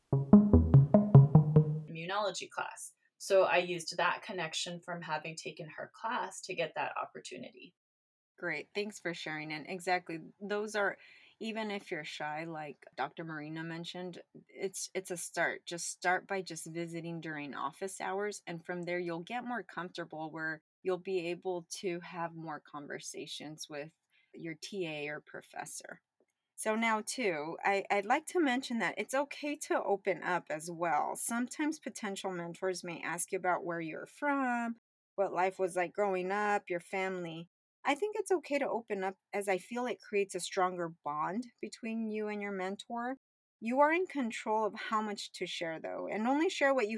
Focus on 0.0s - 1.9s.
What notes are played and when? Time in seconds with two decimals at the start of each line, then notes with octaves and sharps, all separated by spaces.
0.13 C#3
0.33 G#3
0.53 E2
0.74 C#3
0.94 G#3
1.15 C#3
1.35 D#3
1.56 D#3